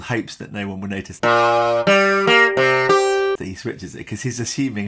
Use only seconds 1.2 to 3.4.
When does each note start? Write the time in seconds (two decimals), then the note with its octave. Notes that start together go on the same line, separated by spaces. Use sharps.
1.23 A#2
1.87 G3
2.27 A#3
2.57 C3
2.89 G4